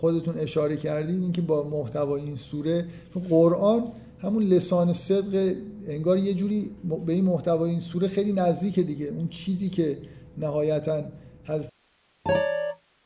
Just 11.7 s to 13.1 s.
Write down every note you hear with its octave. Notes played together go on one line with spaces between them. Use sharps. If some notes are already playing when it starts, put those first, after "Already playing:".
C#5 D5 A5 A#5